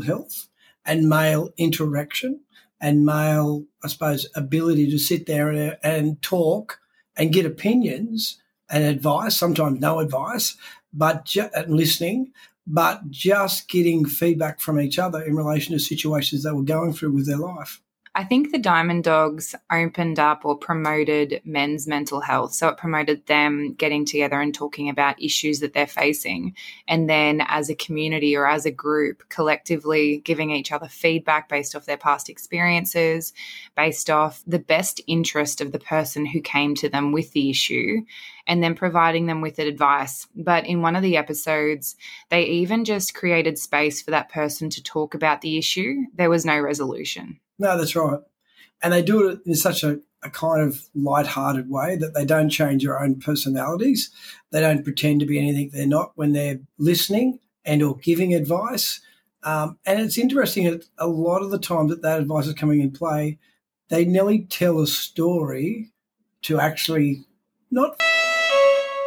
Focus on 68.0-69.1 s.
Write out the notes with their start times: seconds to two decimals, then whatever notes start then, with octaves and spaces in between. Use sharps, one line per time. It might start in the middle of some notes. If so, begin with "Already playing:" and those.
Already playing: E5
68.51 C#5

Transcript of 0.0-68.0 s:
health and male interaction and male, I suppose, ability to sit there and, and talk and get opinions and advice, sometimes no advice, but ju- and listening, but just getting feedback from each other in relation to situations they were going through with their life. I think the Diamond Dogs opened up or promoted men's mental health. So it promoted them getting together and talking about issues that they're facing. And then as a community or as a group, collectively giving each other feedback based off their past experiences, based off the best interest of the person who came to them with the issue, and then providing them with advice. But in one of the episodes, they even just created space for that person to talk about the issue. There was no resolution. No, that's right. And they do it in such a a kind of light-hearted way that they don't change their own personalities. They don't pretend to be anything they're not when they're listening and or giving advice. Um, and it's interesting that a lot of the time that that advice is coming in play, they nearly tell a story to actually not